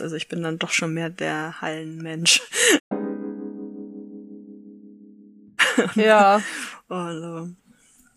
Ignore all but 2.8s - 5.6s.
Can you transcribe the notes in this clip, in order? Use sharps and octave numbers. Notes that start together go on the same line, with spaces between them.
G3 G#3 B3 C#4 D#4 G#4